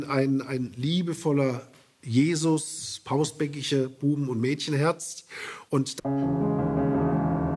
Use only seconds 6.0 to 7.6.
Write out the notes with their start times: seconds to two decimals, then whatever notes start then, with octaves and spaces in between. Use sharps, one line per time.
6.05 C#3
6.22 E1
6.41 G#3
6.59 D#2
6.77 C#3
6.95 E1
7.12 G#3
7.31 D#2